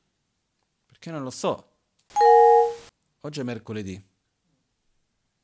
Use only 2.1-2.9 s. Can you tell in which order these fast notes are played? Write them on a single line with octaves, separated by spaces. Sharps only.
G#5 A#4 F#5